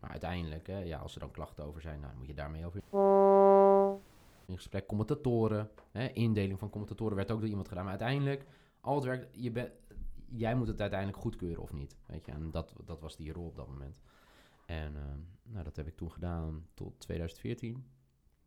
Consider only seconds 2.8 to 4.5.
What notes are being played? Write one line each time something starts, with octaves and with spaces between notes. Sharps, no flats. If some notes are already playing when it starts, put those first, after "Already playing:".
G3